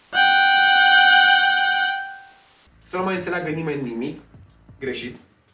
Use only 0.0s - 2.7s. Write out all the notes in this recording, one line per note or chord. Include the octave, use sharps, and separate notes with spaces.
F#5 G5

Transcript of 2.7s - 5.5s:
să nu mai înțeleagă nimeni nimic greșit,